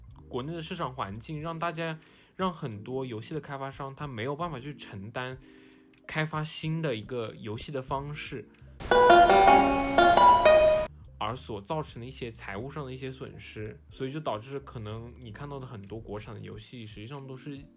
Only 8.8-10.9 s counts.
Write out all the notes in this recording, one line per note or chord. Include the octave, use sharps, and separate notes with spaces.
B4
F4
G3
C#4
F4
B5
D#5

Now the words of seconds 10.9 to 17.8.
而所造成的一些财务上的一些损失，所以就导致可能你看到的很多国产的游戏，实际上都是